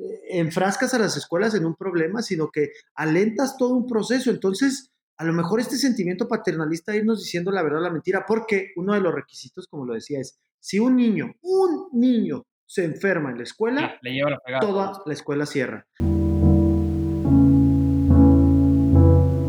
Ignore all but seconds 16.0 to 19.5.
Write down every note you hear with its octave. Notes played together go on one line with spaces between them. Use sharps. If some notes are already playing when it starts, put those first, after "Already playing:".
Already playing: E2 D3 G3 A#3 E4
E2 D3 G3 A#3 E4
E2 C#3 E3 A3 C#4
E2 C#3 E3 A3 C#4
F2 C#3 E3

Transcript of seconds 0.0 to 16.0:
enfrascas a las escuelas en un problema, sino que alentas todo un proceso. Entonces, a lo mejor este sentimiento paternalista de irnos diciendo la verdad o la mentira, porque uno de los requisitos, como lo decía, es si un niño, un niño se enferma en la escuela, Le lleva la toda la escuela cierra.